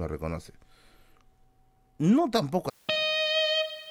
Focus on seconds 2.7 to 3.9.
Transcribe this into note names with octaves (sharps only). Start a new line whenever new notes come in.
D#5